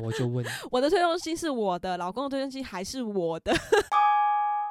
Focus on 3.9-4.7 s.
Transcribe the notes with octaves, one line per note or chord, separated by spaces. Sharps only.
G#5 D6 D#6